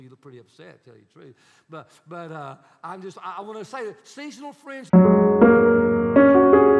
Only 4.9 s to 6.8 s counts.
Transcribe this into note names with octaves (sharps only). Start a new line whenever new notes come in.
F#3
G#3
A#3
C#4
F#4
G#4